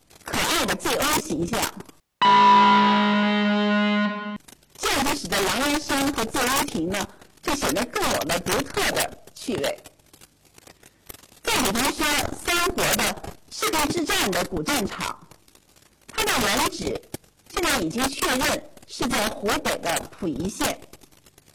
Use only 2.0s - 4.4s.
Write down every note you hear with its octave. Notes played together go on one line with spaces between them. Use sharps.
G#3 B5